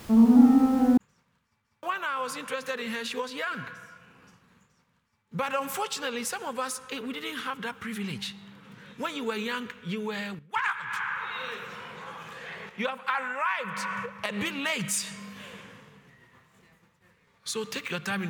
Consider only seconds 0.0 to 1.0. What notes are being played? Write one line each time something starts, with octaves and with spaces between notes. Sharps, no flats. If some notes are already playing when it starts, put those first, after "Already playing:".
A3
A#3
B3
C#4
C4
C4
C4
B3